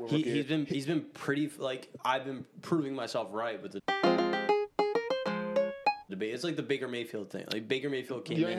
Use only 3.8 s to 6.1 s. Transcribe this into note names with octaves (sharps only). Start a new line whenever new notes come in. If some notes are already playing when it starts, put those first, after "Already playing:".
G4
F3 G#3 C4 F4
F4
G4
G#4
G#4
A#4
C5
F3 G#3 C5
C#5
G#5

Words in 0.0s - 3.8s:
With He, he's been he's been pretty like I've been proving myself right with the